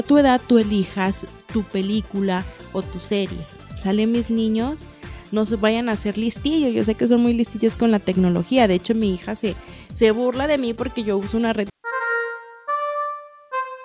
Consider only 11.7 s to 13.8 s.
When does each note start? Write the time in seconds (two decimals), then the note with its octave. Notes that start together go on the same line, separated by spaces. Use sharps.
11.85 A#4
11.92 C5
12.00 A#4
12.68 D5
13.53 C5